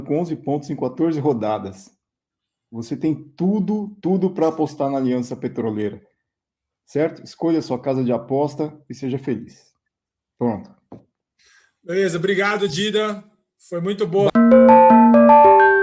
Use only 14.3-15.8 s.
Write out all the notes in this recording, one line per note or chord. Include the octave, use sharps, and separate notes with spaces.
A#3
C5
A5
A#3
D5
A5
G4
G6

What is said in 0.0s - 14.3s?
com 11 pontos em 14 rodadas. Você tem tudo, tudo para apostar na Aliança Petroleira. Certo? Escolha a sua casa de aposta e seja feliz. Pronto. Beleza, obrigado, Dida. Foi muito boa.